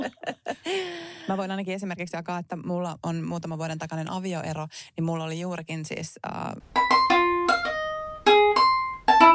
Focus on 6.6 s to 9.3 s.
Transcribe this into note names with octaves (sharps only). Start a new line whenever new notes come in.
B5
C6
F4
F5
D#5
G#4
C6
A5
E4